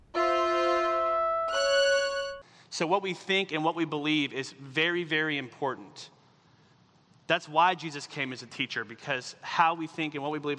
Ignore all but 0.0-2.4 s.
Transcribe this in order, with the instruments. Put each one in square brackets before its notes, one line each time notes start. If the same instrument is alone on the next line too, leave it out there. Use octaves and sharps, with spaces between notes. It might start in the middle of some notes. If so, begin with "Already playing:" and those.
[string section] F4 C5 [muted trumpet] E5
[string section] C#5 F#6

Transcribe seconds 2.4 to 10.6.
So, what we think and what we believe is very, very important. That's why Jesus came as a teacher, because how we think and what we believe